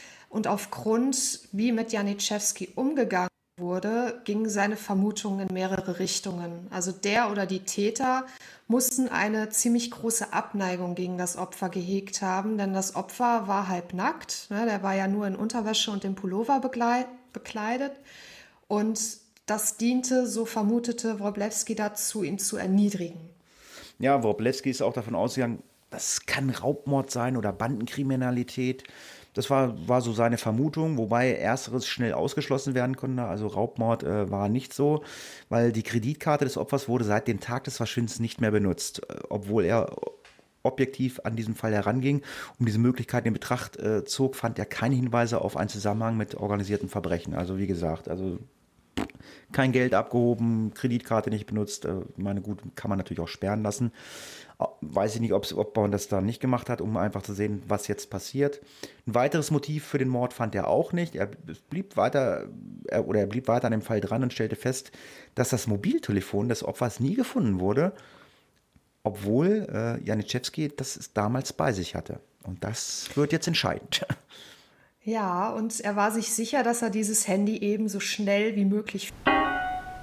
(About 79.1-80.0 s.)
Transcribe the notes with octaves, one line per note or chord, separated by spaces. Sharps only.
C#4 D#4 G4 G#4
F#5